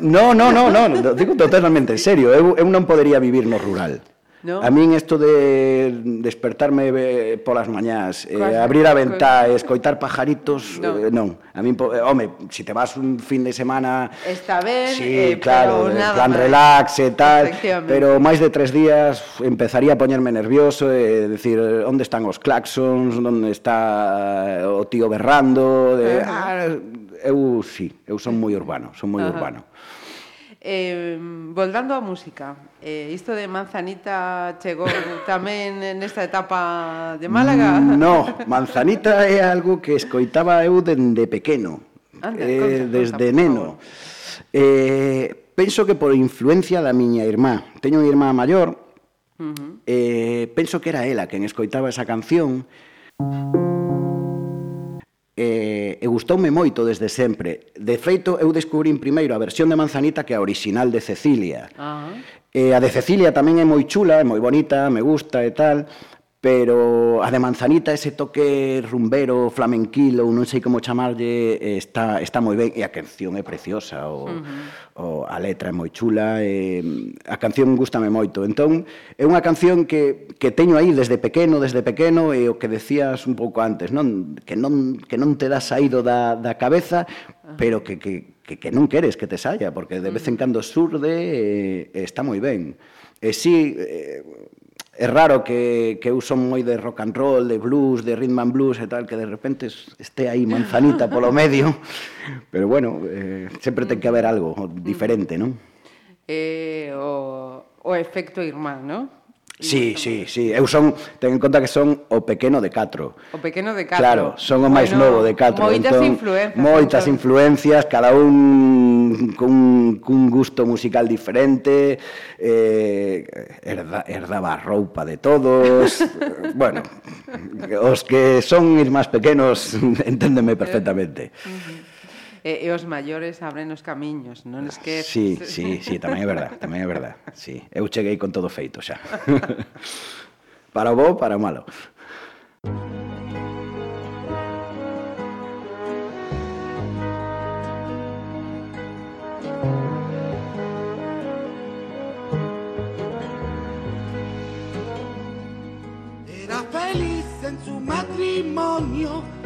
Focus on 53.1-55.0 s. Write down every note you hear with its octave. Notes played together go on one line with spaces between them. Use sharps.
C#3
F3
C#3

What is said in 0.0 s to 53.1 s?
Non, non, non, no, no, digo totalmente en serio. Eu, eu non podería vivir no rural. No. A min isto de despertarme eh, polas mañás, eh, abrir a ventá e escoitar pajaritos, no. eh, non. A min, eh, home, se si te vas un fin de semana... Está ben, sí, eh, claro, pero nada plan relax e tal, pero máis de tres días empezaría a poñerme nervioso e eh, decir, onde están os claxons, onde está eh, o tío berrando, de, ah, eu sí, eu son moi urbano, son moi urbano. Eh, voltando á música, eh, isto de Manzanita chegou tamén nesta etapa de Málaga? No, Manzanita é algo que escoitaba eu dende pequeno, Anda, eh, conta, desde conta, neno. Eh, penso que por influencia da miña irmá. Teño unha irmá maior, uh -huh. eh, penso que era ela quen escoitaba esa canción,